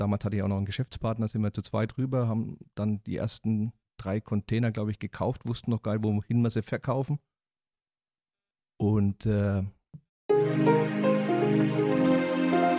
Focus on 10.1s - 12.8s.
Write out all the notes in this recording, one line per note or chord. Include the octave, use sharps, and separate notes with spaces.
C3 D#3 G#3 D#4 G#4
A#4
C5
F4
G#4
F2 F3 C4 D#4 G#4 C5
F4
F5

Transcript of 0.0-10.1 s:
Damals hatte ich auch noch einen Geschäftspartner, sind wir zu zweit rüber, haben dann die ersten drei Container, glaube ich, gekauft, wussten noch gar nicht, wohin wir sie verkaufen. Und äh,